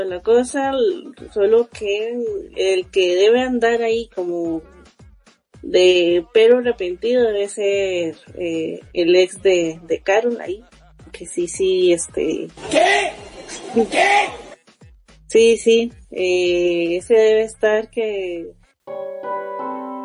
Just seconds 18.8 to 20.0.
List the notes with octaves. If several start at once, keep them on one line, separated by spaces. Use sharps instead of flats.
G3 C#5
G3 B4
C4 A4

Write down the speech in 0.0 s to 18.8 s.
la cosa, solo que el que debe andar ahí como de pero arrepentido debe ser eh, el ex de, de Carol ahí, que sí, sí, este... ¿Qué? ¿Qué? Sí, sí, eh, ese debe estar que